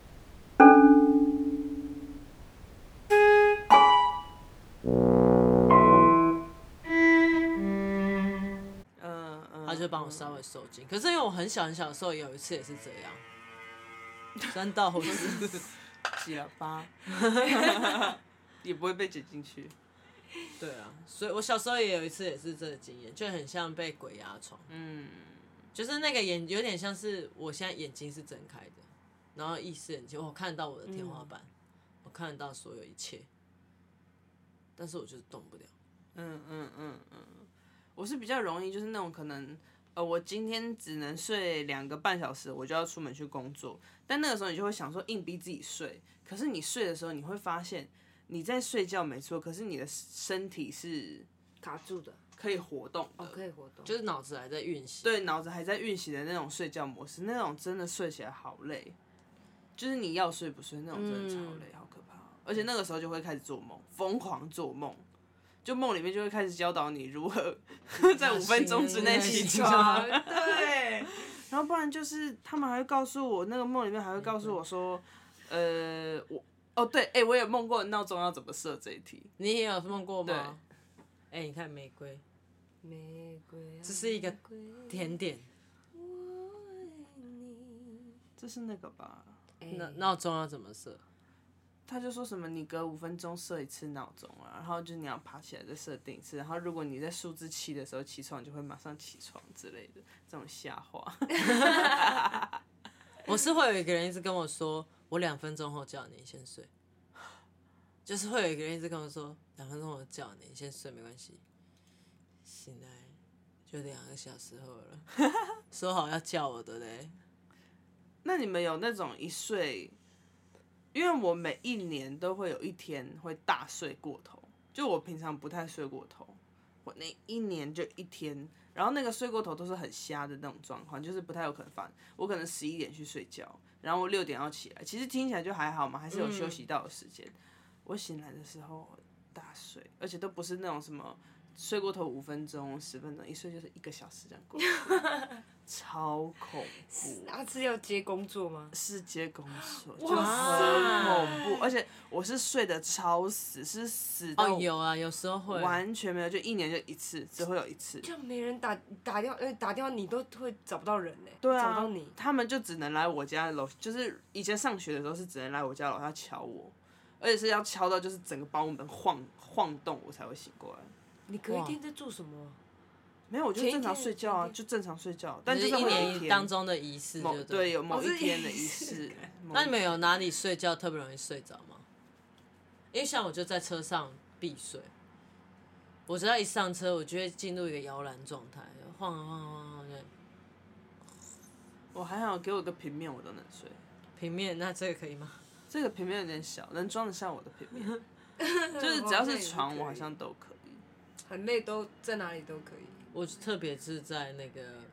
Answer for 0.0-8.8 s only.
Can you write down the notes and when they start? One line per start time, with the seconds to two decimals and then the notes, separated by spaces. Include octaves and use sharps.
0.60 C#4 D4 A4
3.10 G#4
3.70 G#4 G#5 B5 C6
4.86 B1
5.71 E3 E5 C6
6.86 E4
7.57 G3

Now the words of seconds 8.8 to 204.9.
嗯嗯，他就帮我稍微收紧，可是因为我很小很小的时候，有一次也是这样，三道猴子。洗了吧，也不会被剪进去。对啊，所以我小时候也有一次也是这个经验，就很像被鬼压床。嗯，就是那个眼有点像是我现在眼睛是睁开的，然后意识很清，我看到我的天花板，嗯、我看得到所有一切，但是我就是动不了。嗯嗯嗯嗯。我是比较容易，就是那种可能，呃，我今天只能睡两个半小时，我就要出门去工作。但那个时候你就会想说，硬逼自己睡。可是你睡的时候，你会发现你在睡觉没错，可是你的身体是卡住的，可以活动的，哦，可以活动，就是脑子还在运行。对，脑子还在运行的那种睡觉模式，那种真的睡起来好累，就是你要睡不睡那种，真的超累，嗯、好可怕。而且那个时候就会开始做梦，疯狂做梦。就梦里面就会开始教导你如何在五分钟之内起床，对。然后不然就是他们还会告诉我，那个梦里面还会告诉我说，呃，我哦，对，哎，我也梦过闹钟要怎么设这一题。你也有梦过吗？哎，你看玫瑰，玫瑰，这是一个甜点。这是那个吧？闹闹钟要怎么设？他就说什么你隔五分钟设一次闹钟啊，然后就你要爬起来再设定一次，然后如果你在数字七的时候起床，就会马上起床之类的这种瞎话。我是会有一个人一直跟我说，我两分钟后叫你先睡，就是会有一个人一直跟我说，两分钟后叫你，你先睡没关系。醒来就两个小时后了，说好要叫我的嘞。那你们有那种一睡？因为我每一年都会有一天会大睡过头，就我平常不太睡过头，我那一年就一天，然后那个睡过头都是很瞎的那种状况，就是不太有可能发。我可能十一点去睡觉，然后我六点要起来，其实听起来就还好嘛，还是有休息到的时间。我醒来的时候大睡，而且都不是那种什么。睡过头五分钟、十分钟，一睡就是一个小时这样过，超恐怖。那是要接工作吗？是接工作，就很恐怖。而且我是睡得超死，是死到哦，有啊，有时候会完全没有，就一年就一次，只会有一次。就没人打打电话，呃，打电话你都会找不到人呢。对啊，找不到你，他们就只能来我家楼，就是以前上学的时候是只能来我家楼下敲我，而且是要敲到就是整个把我们晃晃动，我才会醒过来。你隔一天在做什么？没有，我就正常睡觉啊，就正常睡觉。但是一年当中的仪式，就对，有某一天的仪式。那你们有哪里睡觉特别容易睡着吗？因为像我就在车上必睡，我只要一上车，我就会进入一个摇篮状态，晃晃晃晃晃啊，我还好，给我个平面我都能睡。平面，那这个可以吗？这个平面有点小，能装得下我的平面。就是只要是床，我好像都可以。很累，都在哪里都可以。我特别是在那个